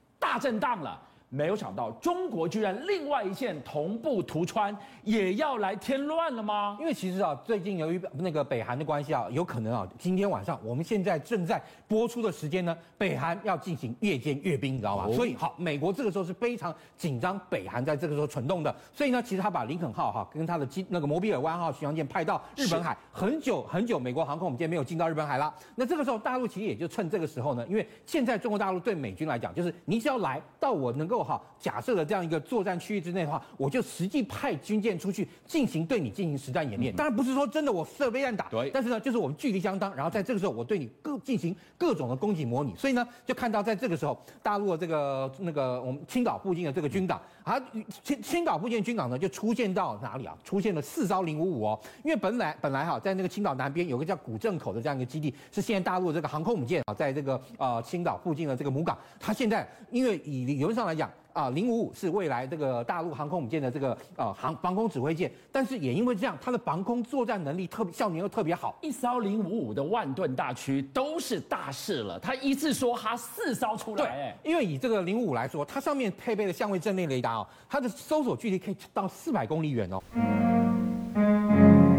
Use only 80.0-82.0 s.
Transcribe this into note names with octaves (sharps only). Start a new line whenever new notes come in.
G#2 F#3 A#3
G#3
F#2 C#3 F3 G#3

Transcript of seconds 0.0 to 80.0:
大震荡了。没有想到，中国居然另外一线同步突穿，也要来添乱了吗？因为其实啊，最近由于那个北韩的关系啊，有可能啊，今天晚上我们现在正在播出的时间呢，北韩要进行夜间阅兵，你知道吗？所以好，美国这个时候是非常紧张，北韩在这个时候蠢动的。所以呢，其实他把林肯号哈跟他的机那个摩比尔湾号巡洋舰派到日本海，很久很久，美国航空母舰没有进到日本海了。那这个时候，大陆其实也就趁这个时候呢，因为现在中国大陆对美军来讲，就是你只要来到我能够。好，假设的这样一个作战区域之内的话，我就实际派军舰出去进行对你进行实战演练。当然不是说真的我设飞弹打，对，但是呢，就是我们距离相当，然后在这个时候我对你各进行各种的攻击模拟。所以呢，就看到在这个时候，大陆的这个那个我们青岛附近的这个军港，啊，青青岛附近的军港呢就出现到哪里啊？出现了四艘零五五哦，因为本来本来哈在那个青岛南边有个叫古镇口的这样一个基地，是现在大陆的这个航空母舰啊，在这个呃青岛附近的这个母港，它现在因为以理论上来讲。啊，零五五是未来这个大陆航空母舰的这个呃航防空指挥舰，但是也因为这样，它的防空作战能力特别效能又特别好。一艘零五五的万吨大驱都是大事了，他一次说哈四艘出来，对，因为以这个零五五来说，它上面配备的相位阵列雷达哦，它的搜索距离可以到四百公里远哦。